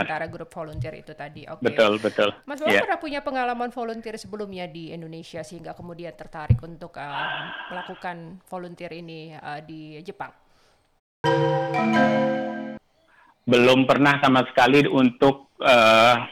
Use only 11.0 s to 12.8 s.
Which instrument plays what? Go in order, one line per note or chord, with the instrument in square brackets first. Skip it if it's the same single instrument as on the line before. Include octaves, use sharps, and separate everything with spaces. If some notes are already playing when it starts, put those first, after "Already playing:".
[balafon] D3 E4 C5 G5
A3 E4 F#5
C4 C5 D#5 F5 B5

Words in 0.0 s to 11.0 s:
antara grup volunteer itu tadi. Oke. Betul betul. Mas Bapak Ya. pernah punya pengalaman volunteer sebelumnya di Indonesia sehingga kemudian tertarik untuk eh, melakukan volunteer ini eh, di Jepang?